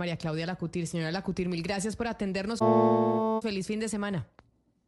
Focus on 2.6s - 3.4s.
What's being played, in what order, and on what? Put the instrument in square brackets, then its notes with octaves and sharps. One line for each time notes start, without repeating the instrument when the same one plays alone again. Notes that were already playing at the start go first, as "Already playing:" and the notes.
Already playing: [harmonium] A#2 A3